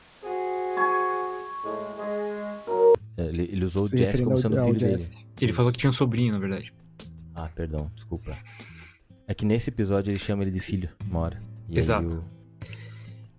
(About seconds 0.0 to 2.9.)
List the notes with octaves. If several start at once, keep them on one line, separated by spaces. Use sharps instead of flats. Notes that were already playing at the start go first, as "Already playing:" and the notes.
C4 F#4 G#4
G#5 C#6
A2 G#3
G#3
F#2 A#4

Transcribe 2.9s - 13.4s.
Ele, ele usou o Jesse como sendo ao filho Jesse. dele. ele falou que tinha um sobrinho, na verdade. Ah, perdão, desculpa. É que nesse episódio ele chama ele de filho, uma hora. E aí Exato. o-